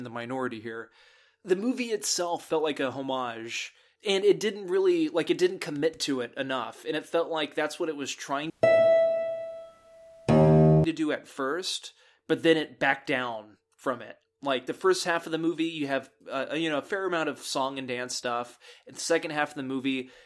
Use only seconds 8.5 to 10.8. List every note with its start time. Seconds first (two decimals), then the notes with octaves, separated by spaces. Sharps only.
8.63 E5
10.29 D#2